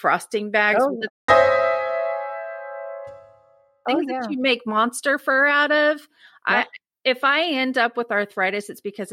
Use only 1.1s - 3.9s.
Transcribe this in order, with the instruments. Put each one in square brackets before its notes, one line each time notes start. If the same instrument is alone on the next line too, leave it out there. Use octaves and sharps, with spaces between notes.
[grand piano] C5 C#5 E5 G#5 D#6 A#6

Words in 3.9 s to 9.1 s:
things oh, yeah. that you make monster fur out of. I if I end up with arthritis, it's because